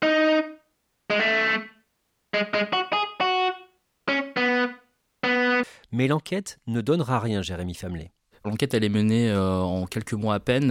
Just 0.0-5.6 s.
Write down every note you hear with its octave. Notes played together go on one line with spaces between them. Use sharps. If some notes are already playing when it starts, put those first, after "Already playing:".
D#4
G#3
A3
G#3
G#3
F#4
G#4
F#4
C#4
B3
B3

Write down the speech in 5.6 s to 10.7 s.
mais l'enquête ne donnera rien, Jérémy Famelet. L'enquête est menée euh, en quelques mois à peine.